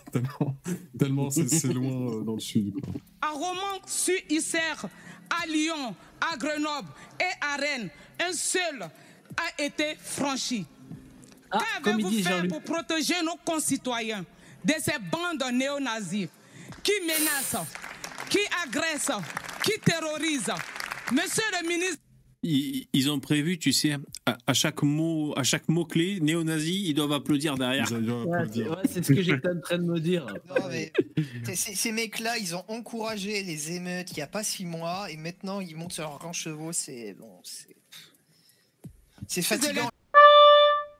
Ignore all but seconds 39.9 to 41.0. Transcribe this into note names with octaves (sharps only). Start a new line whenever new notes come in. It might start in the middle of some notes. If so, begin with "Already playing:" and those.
D5